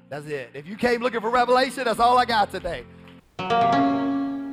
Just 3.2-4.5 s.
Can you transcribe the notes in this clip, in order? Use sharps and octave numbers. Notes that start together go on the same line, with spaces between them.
F#3
A#3
C3
C#4